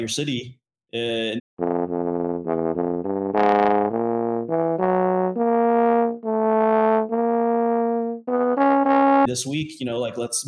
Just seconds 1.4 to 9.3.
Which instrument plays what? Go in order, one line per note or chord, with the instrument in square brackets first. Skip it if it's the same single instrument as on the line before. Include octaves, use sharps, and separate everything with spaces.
[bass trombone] F2
F2
E2
F2
G2
G#2
A#2
E3
F#3
A#3
A3
A#3
B3
C#4
C#4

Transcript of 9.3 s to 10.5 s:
this week. You know, like let's